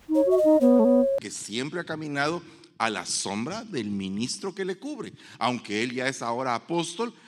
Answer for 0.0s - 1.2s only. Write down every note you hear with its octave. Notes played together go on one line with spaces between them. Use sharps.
D#4
C#5
F#4 E5
D#5
D#4
B3 C#5
A3
B3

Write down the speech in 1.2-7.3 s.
que siempre ha caminado a la sombra del ministro que le cubre, aunque él ya es ahora apóstol,